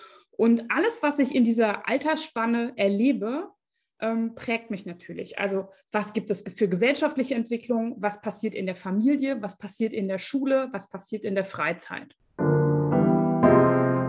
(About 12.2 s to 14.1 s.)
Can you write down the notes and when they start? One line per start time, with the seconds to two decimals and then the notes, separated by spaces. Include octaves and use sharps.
12.39 F#2 D3 F3 A#3 D4
12.91 E3 G3 B3
13.43 C3 F3 G#3 C4